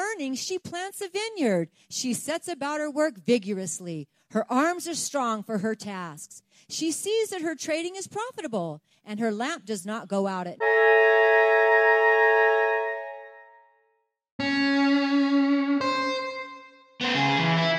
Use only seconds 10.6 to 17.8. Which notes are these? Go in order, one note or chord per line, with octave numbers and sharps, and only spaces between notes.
A4 C#5 E5 G#5 A#5
C#4
C5
B3 C5
C#3 G#4
E3
E4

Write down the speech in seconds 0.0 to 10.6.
earnings, she plants a vineyard. She sets about her work vigorously. Her arms are strong for her tasks. She sees that her trading is profitable and her lamp does not go out at